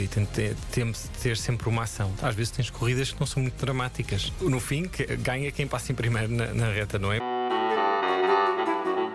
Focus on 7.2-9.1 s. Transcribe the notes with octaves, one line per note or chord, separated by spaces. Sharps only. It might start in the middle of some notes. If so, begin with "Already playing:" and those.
Already playing: B2
A2 F#4
A4
G2
F#2
F#4
F#2
G2 G4
F#4
A2
G2 E4
F#2 F#4
A2